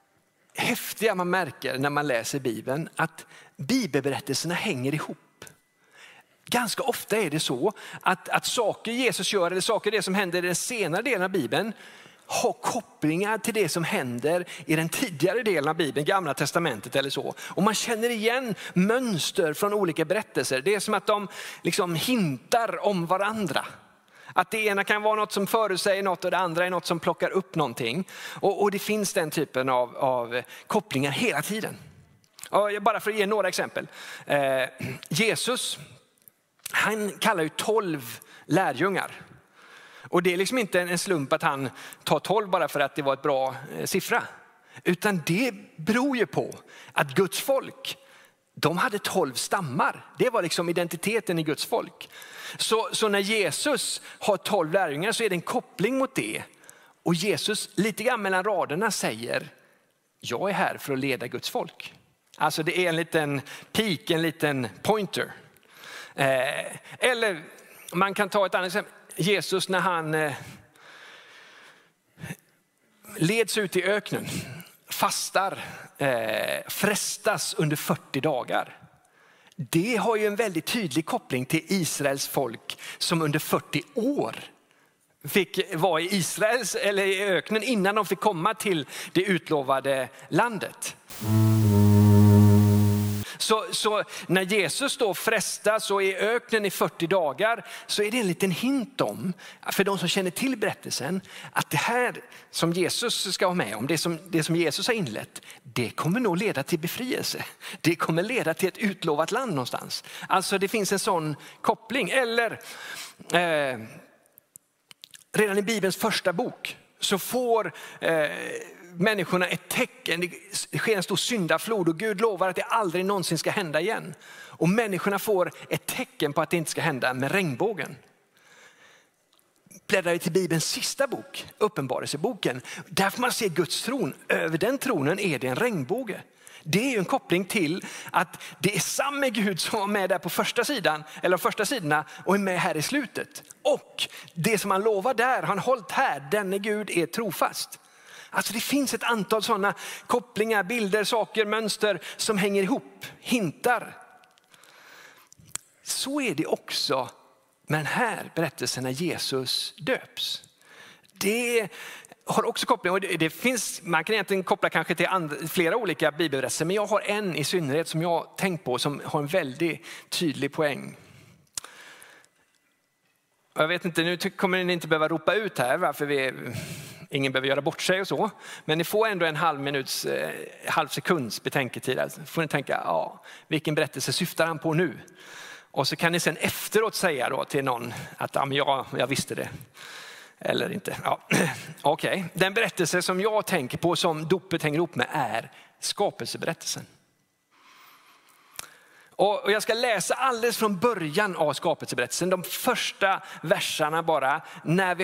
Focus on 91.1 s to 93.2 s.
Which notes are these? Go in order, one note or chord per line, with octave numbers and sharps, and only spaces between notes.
A2
G#2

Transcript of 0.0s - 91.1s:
häftiga man märker när man läser Bibeln, att bibelberättelserna hänger ihop. Ganska ofta är det så att, att saker Jesus gör eller saker det som händer i den senare delen av Bibeln har kopplingar till det som händer i den tidigare delen av Bibeln, gamla testamentet eller så. Och man känner igen mönster från olika berättelser. Det är som att de liksom hintar om varandra. Att det ena kan vara något som förutsäger något och det andra är något som plockar upp någonting. Och, och det finns den typen av, av kopplingar hela tiden. Och bara för att ge några exempel. Eh, Jesus, han kallar ju tolv lärjungar. Och det är liksom inte en slump att han tar tolv bara för att det var ett bra eh, siffra. Utan det beror ju på att Guds folk, de hade tolv stammar. Det var liksom identiteten i Guds folk. Så, så när Jesus har tolv lärjungar så är det en koppling mot det. Och Jesus lite grann mellan raderna säger, jag är här för att leda Guds folk. Alltså det är en liten pik, en liten pointer. Eh, eller man kan ta ett annat exempel. Jesus när han eh, leds ut i öknen, fastar, eh, frestas under 40 dagar. Det har ju en väldigt tydlig koppling till Israels folk som under 40 år fick vara i Israels eller i öknen innan de fick komma till det utlovade landet.